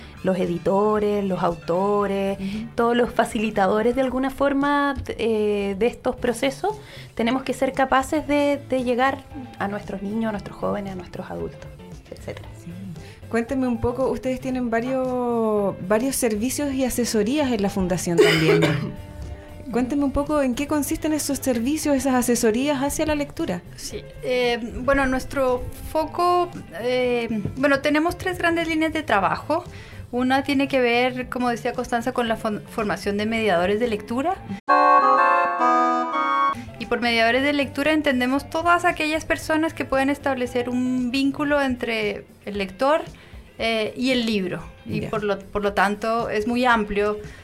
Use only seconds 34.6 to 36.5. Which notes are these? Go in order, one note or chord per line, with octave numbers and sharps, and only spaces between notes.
D4 F#4 C5 G#5
C4 G#4
F4 C5 C#5 A5
B3 E4
C#4 D#4 C#6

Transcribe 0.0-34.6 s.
los editores, los autores, todos los facilitadores de alguna forma eh, de estos procesos, tenemos que ser capaces de, de llegar a nuestros niños, a nuestros jóvenes, a nuestros adultos, etcétera. Cuéntenme un poco, ustedes tienen varios, varios servicios y asesorías en la fundación también. Cuéntenme un poco en qué consisten esos servicios, esas asesorías hacia la lectura. Sí, eh, bueno, nuestro foco, eh, bueno, tenemos tres grandes líneas de trabajo. Una tiene que ver, como decía Constanza, con la formación de mediadores de lectura.